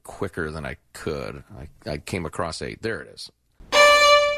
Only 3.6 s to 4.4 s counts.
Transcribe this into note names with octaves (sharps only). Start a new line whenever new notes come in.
D5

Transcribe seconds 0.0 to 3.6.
quicker than I could. I, I came across a there it is,